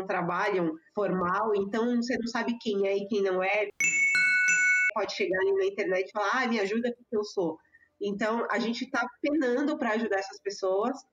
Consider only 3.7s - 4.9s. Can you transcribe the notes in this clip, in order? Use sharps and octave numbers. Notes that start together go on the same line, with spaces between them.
C#7 E7
F#6
C#7 E7